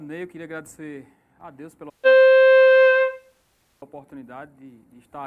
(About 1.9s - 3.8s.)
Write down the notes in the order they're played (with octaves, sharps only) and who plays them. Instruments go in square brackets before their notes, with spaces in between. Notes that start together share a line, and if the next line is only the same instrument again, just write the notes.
[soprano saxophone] C5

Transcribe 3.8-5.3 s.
oportunidade de, de estar